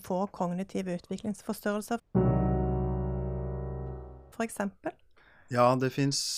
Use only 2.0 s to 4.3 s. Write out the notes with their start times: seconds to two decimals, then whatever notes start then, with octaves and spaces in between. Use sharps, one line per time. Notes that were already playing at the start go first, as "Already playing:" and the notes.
2.15 C2 D#3 F#3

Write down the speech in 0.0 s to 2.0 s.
får kognitive utviklingsforstørrelser,